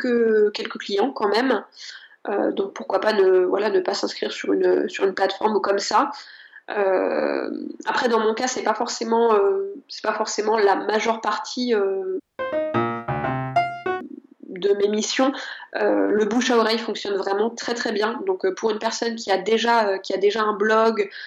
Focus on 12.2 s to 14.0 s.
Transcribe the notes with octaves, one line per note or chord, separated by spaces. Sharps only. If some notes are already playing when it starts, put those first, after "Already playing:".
C5
D#4
A#2
D2
C3
F5
F#4